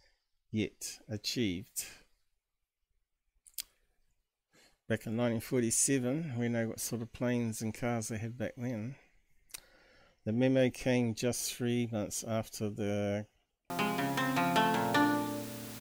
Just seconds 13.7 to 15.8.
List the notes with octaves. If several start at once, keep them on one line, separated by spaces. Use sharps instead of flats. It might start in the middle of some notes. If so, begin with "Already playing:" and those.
Already playing: C3 F3 C4
G#3
C#3
C4
F3
A3
A#2
D4